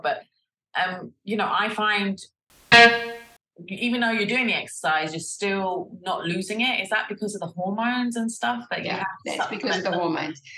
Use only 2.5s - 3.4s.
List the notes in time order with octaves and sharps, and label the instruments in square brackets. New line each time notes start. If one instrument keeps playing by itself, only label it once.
[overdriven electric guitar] A#3